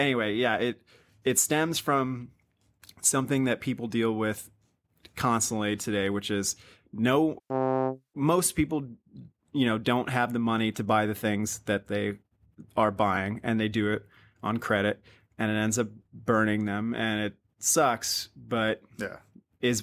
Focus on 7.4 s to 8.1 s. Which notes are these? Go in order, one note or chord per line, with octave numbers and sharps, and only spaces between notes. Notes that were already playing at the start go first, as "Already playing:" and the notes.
C3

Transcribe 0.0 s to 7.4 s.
anyway, yeah. It it stems from something that people deal with constantly today, which is no.